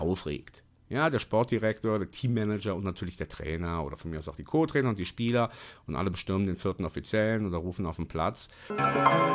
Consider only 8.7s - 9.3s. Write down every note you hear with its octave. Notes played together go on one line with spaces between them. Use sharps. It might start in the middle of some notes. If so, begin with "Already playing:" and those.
Already playing: G#3 E6
C#2
E6
C#3
C6
E3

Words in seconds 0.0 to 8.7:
aufregt. Ja, der Sportdirektor, der Teammanager und natürlich der Trainer oder von mir aus auch die Co-Trainer und die Spieler und alle bestürmen den vierten Offiziellen oder rufen auf den Platz